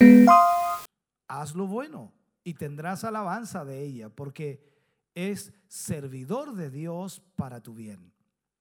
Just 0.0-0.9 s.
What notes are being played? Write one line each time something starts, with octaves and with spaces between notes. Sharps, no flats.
G#3 B3
F5 C6 D#6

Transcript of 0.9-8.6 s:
Haz lo bueno y tendrás alabanza de ella, porque es servidor de Dios para tu bien.